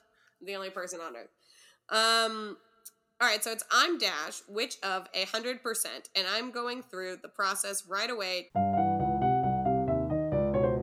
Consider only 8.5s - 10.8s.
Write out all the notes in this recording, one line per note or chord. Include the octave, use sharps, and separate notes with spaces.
G2 F5
F5
E3 F#5
C#2 F#5
C3 F#5
C2 F#5
C3 F5
D#2 E5
D#3 D#5
C#2 D5
B2 C#5
C5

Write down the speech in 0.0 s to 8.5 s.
the only person on earth. Um. All right, so it's I'm Dash, which of a hundred percent, and I'm going through the process right away